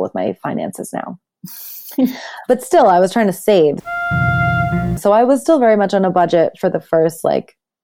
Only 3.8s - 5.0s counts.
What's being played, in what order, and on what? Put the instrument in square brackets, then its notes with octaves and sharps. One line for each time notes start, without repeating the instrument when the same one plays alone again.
[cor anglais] F5
[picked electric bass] F#1 B1 E2
B1 F3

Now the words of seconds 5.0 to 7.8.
So I was still very much on a budget for the first, like,